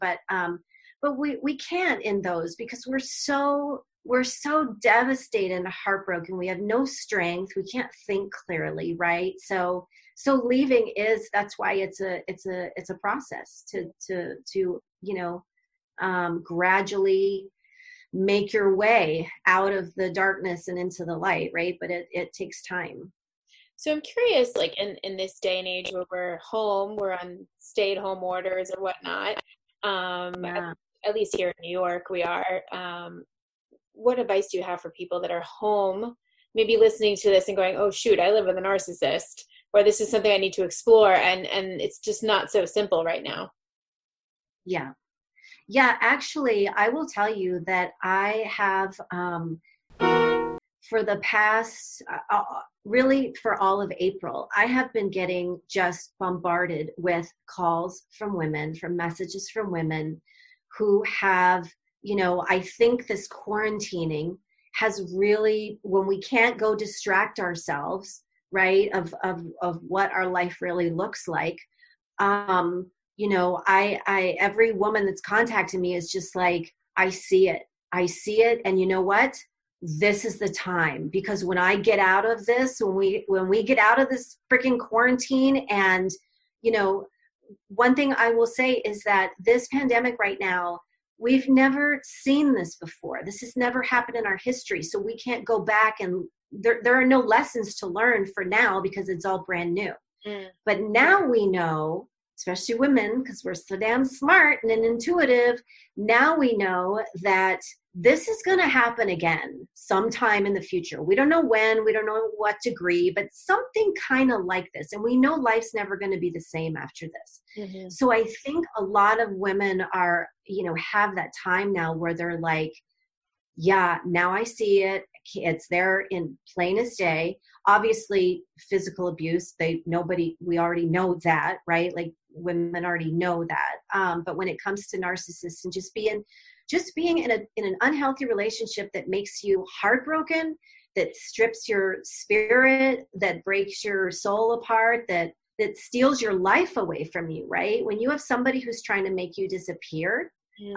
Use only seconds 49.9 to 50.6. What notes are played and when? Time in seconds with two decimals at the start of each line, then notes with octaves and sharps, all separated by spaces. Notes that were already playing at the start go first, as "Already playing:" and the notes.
50.00 E3 B3 F#4 A#4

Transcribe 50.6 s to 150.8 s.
for the past, uh, uh, really for all of April, I have been getting just bombarded with calls from women, from messages from women who have, you know, I think this quarantining has really, when we can't go distract ourselves, right, of, of, of what our life really looks like, um, you know i i every woman that's contacted me is just like i see it. I see it. And you know what? This is the time because when i get out of this when we when we get out of this freaking quarantine and you know one thing i will say is that this pandemic right now we've never seen this before. This has never happened in our history. So we can't go back and there, there are no lessons to learn for now because it's all brand new. Mm. but now we know especially women, because we're so damn smart and intuitive, now we know that this is going to happen again sometime in the future. We don't know when, we don't know what degree, but something kind of like this. And we know life's never going to be the same after this. Mm-hmm. So I think a lot of women are, you know, have that time now where they're like, yeah, now I see it. It's there in plain as day. Obviously, physical abuse, they nobody, we already know that, right? Like women already know that. Um, but when it comes to narcissists and just being, just being in a in an unhealthy relationship that makes you heartbroken that strips your spirit that breaks your soul apart that that steals your life away from you right when you have somebody who's trying to make you disappear mm.